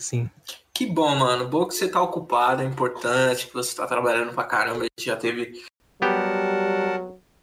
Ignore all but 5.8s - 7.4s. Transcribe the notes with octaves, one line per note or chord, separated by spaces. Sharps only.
F#3 G3 B3 G4 A#4 F#5 A5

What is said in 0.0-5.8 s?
assim. Que bom, mano. Bom que você tá ocupado, é importante, que você tá trabalhando pra caramba. A gente já teve